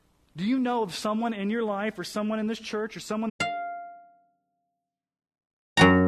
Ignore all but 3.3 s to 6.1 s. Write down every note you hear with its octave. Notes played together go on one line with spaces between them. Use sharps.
F5
F#2 F#4 A#5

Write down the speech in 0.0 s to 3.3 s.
Do you know of someone in your life or someone in this church or someone